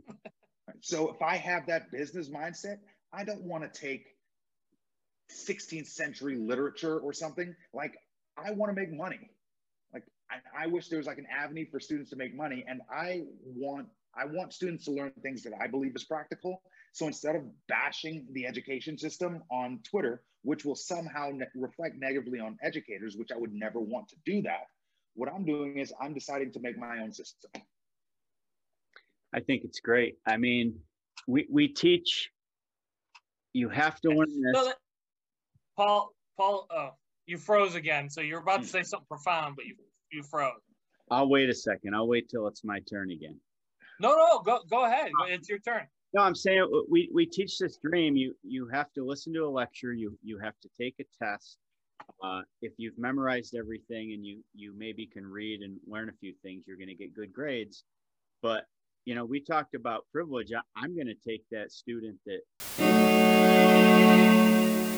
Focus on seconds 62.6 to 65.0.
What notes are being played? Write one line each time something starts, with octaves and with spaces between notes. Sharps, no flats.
F#3 A3 D#4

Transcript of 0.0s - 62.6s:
so if I have that business mindset, I don't want to take 16th century literature or something. Like I want to make money. Like I, I wish there was like an avenue for students to make money, and I want I want students to learn things that I believe is practical. So instead of bashing the education system on Twitter, which will somehow ne- reflect negatively on educators, which I would never want to do that, what I'm doing is I'm deciding to make my own system. I think it's great. I mean, we, we teach, you have to learn this. Paul, Paul, oh, You froze again. So you're about to hmm. say something profound, but you you froze. I'll wait a second. I'll wait till it's my turn again. No, no, go go ahead. Ah. It's your turn. No, I'm saying we, we teach this dream. You you have to listen to a lecture. You you have to take a test. Uh, if you've memorized everything and you you maybe can read and learn a few things, you're going to get good grades. But you know, we talked about privilege. I, I'm going to take that student that